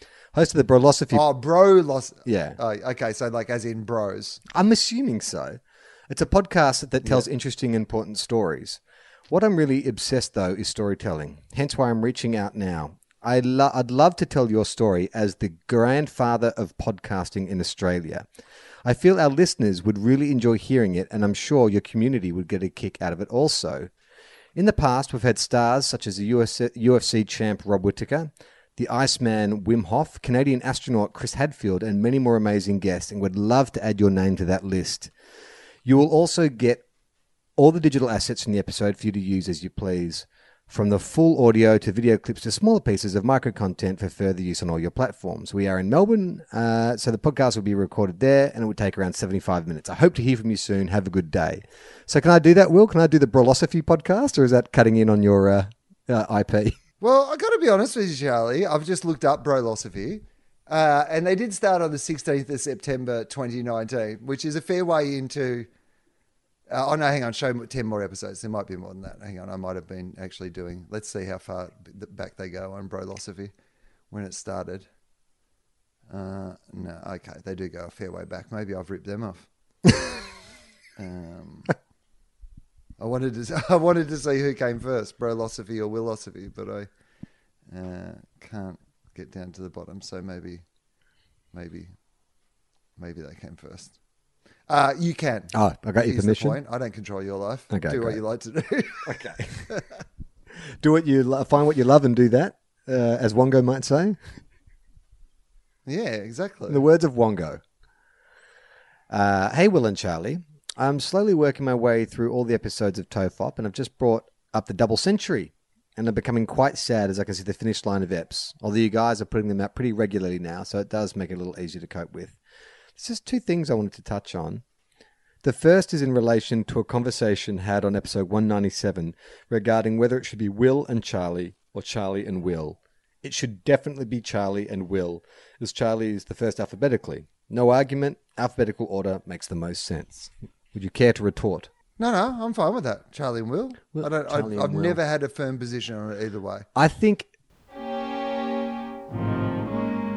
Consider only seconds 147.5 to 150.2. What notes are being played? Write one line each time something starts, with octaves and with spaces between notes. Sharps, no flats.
A#3 C#4 G4
A1 G#2 C3 D#3 F3
G#3 A#3 C#4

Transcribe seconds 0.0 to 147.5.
Host of the Brolosophy. Oh, bro, los- Yeah. Oh, okay, so like as in bros. I'm assuming so. It's a podcast that tells interesting, important stories. What I'm really obsessed though is storytelling. Hence why I'm reaching out now. I lo- I'd love to tell your story as the grandfather of podcasting in Australia. I feel our listeners would really enjoy hearing it, and I'm sure your community would get a kick out of it also. In the past, we've had stars such as the UFC champ Rob Whittaker, the Iceman Wim Hof, Canadian astronaut Chris Hadfield, and many more amazing guests, and would love to add your name to that list. You will also get all the digital assets from the episode for you to use as you please, from the full audio to video clips to smaller pieces of micro content for further use on all your platforms. We are in Melbourne, uh, so the podcast will be recorded there and it would take around 75 minutes. I hope to hear from you soon. Have a good day. So, can I do that, Will? Can I do the Brolosophy podcast or is that cutting in on your uh, uh, IP? Well, I got to be honest with you, Charlie. I've just looked up Brolosophy, uh, and they did start on the 16th of September 2019, which is a fair way into. Uh, oh no, hang on. Show ten more episodes. There might be more than that. Hang on, I might have been actually doing. Let's see how far back they go on Brolosophy when it started. Uh, no, okay, they do go a fair way back. Maybe I've ripped them off. um, I wanted to. I wanted to see who came first, Brolosophy or Willosophy, but I uh, can't get down to the bottom. So maybe, maybe, maybe they came first. Uh, you can. Oh, I got your Here's the permission. point. I don't control your life. Okay, do what great. you like to do. Okay. do what you lo- find what you love and do that, uh, as Wongo might say. yeah, exactly. In the words of Wongo. Uh, hey, Will and Charlie. I'm slowly working my way through all the episodes of Tofop, and I've just brought up the double century. And I'm becoming quite sad as I can see the finish line of EPs. Although you guys are putting them out pretty regularly now, so it does make it a little easier to cope with. There's just two things I wanted to touch on. The first is in relation to a conversation had on episode 197 regarding whether it should be Will and Charlie or Charlie and Will. It should definitely be Charlie and Will, as Charlie is the first alphabetically. No argument, alphabetical order makes the most sense. Would you care to retort? no, no, I'm fine with that. Charlie and Will. Will- I don't. I, Will. never had a firm position on it either way. I think